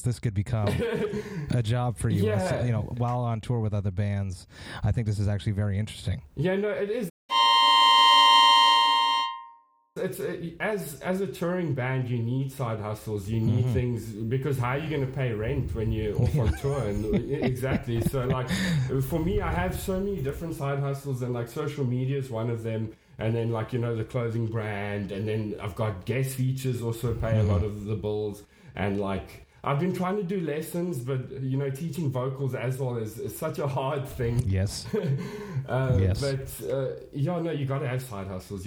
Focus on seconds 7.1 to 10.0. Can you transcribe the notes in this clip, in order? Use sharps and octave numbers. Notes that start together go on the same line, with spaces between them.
A#5 C6